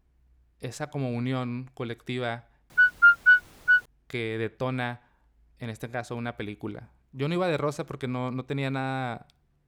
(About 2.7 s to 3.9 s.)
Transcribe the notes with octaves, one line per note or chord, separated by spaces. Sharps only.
F#6
F6
F#6
F#6